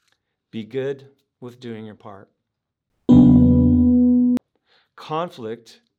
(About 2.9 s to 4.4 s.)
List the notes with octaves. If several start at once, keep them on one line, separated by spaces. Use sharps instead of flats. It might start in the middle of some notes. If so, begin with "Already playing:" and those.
E2 C#3 F#3 A#3 B3 D4 B4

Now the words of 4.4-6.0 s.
Conflict